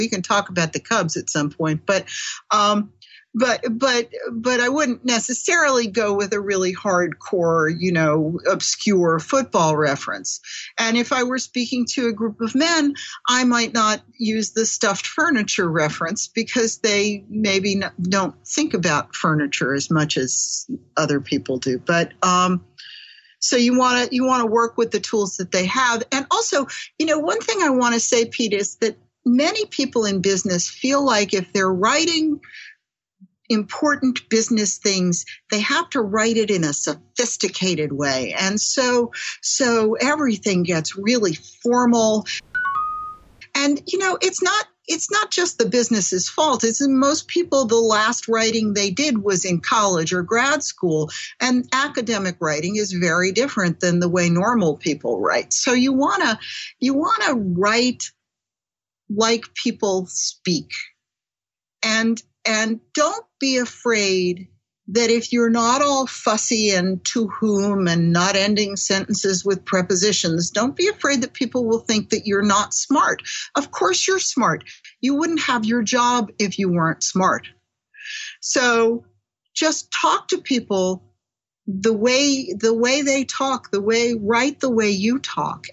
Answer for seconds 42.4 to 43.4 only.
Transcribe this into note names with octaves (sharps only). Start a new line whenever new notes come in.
F#6
C#6
D#6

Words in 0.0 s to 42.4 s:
We can talk about the Cubs at some point, but um, but but but I wouldn't necessarily go with a really hardcore, you know, obscure football reference. And if I were speaking to a group of men, I might not use the stuffed furniture reference because they maybe don't think about furniture as much as other people do. But um, so you want to you want to work with the tools that they have, and also, you know, one thing I want to say, Pete, is that many people in business feel like if they're writing important business things, they have to write it in a sophisticated way. And so, so everything gets really formal.